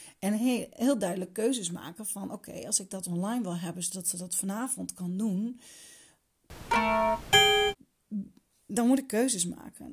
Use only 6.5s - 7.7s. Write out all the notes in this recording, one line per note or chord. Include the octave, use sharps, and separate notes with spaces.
A3 B3 A#4
G#4 G5